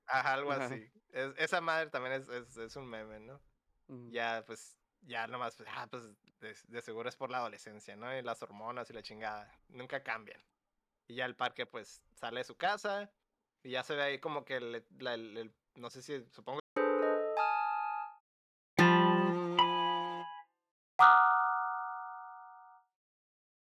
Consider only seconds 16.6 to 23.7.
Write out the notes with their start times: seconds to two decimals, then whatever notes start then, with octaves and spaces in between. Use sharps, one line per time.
16.76 D4 G#4 A4 B4 C5
16.99 A4 D#5
17.37 G#5 A5 D#6 F6
18.79 F3 G3 A5 B5
19.59 G#5 B5
20.99 F#5 A#5 D6 D#6 F6 F#6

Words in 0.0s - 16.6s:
Ajá, algo Ajá. así. Es- esa madre también es, es, es un meme, ¿no? Mm. ya pues ya nomás pues, ah, pues de, de seguro es por la adolescencia, ¿no? Y las hormonas y la chingada nunca cambian. Y ya el parque pues sale de su casa y ya se ve ahí como que el, la- el- el- no sé si supongo